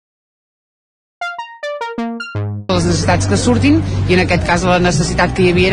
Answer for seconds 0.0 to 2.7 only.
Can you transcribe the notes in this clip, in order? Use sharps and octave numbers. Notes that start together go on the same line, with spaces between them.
F5
A#5
D5
A#4
A#3
F6
G#2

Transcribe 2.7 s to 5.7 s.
a les necessitats que surtin, i en aquest cas la necessitat que hi havia